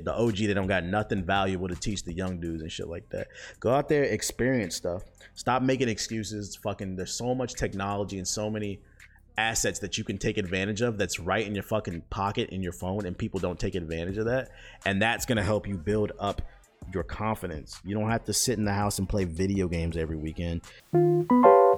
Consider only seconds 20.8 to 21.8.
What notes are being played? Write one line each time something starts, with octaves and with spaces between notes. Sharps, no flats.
D#3 F4
B3 B5
G4 B4 C#5 F5 A5 C6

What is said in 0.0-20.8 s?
The og that don't got nothing valuable to teach the young dudes and shit like that. Go out there experience stuff. Stop making excuses. Fucking there's so much technology and so many assets that you can take advantage of that's right in your fucking pocket in your phone and people don't take advantage of that. And that's going to help you build up your confidence. You don't have to sit in the house and play video games every weekend.